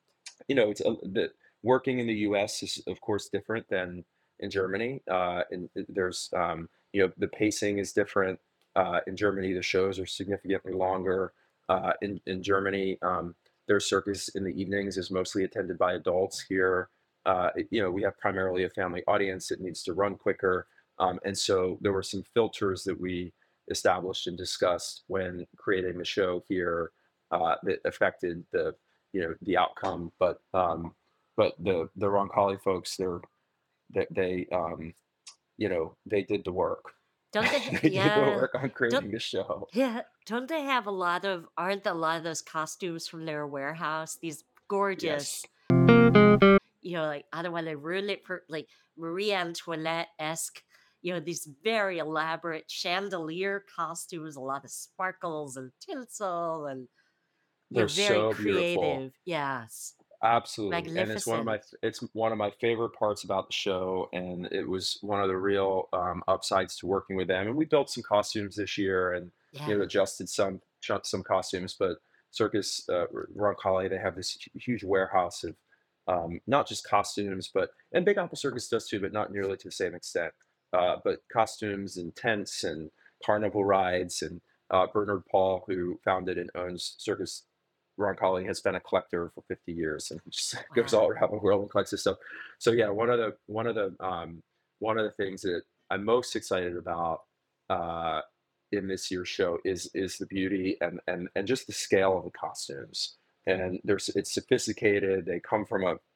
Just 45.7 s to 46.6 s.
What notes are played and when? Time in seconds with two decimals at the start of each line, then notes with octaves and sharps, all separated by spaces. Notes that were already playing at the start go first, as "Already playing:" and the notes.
Already playing: C3 F3
45.89 A#3
46.15 G#3
46.42 G3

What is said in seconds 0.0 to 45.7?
you know, it's a, the working in the U.S. is of course different than in Germany. Uh, and there's, um, you know, the pacing is different. Uh, in Germany, the shows are significantly longer. Uh, in in Germany, um, their circus in the evenings is mostly attended by adults. Here, uh, you know, we have primarily a family audience. It needs to run quicker, um, and so there were some filters that we established and discussed when creating the show here uh, that affected the you know the outcome. But um, but the the Roncalli folks, they're they, they um, you know they did the work. Don't they they? did the yeah. work on creating Don't- the show. Yeah, don't they have a lot of? Aren't a lot of those costumes from their warehouse? These gorgeous, Yes.